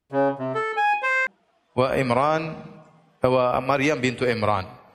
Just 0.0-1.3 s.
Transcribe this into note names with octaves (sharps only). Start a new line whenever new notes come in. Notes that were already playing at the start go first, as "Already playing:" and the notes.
C#3
C3
A4
G#5
C5